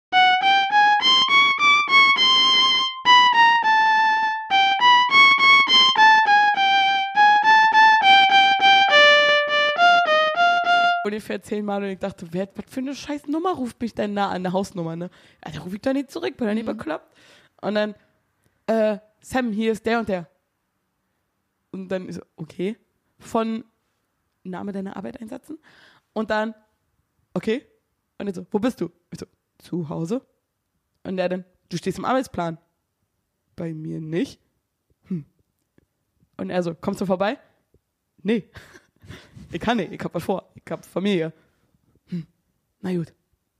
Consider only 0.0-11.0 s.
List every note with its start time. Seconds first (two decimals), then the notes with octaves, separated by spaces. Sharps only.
0.13 F#5
0.43 G5
0.72 G#5
1.02 C6
1.30 C#6
1.60 D6
1.90 C#6
2.18 C6
3.06 B5
3.35 A#5
3.65 A5
4.52 G5
4.82 B5
5.11 C#6
5.40 C#6
5.69 C6
5.98 A5
6.28 G#5
6.56 G5
7.16 G#5
7.44 A5
7.74 A5
8.03 G5
8.32 G5
8.62 G5
8.91 D5
9.49 D5
9.78 F5
10.07 D#5
10.37 F5
10.66 F5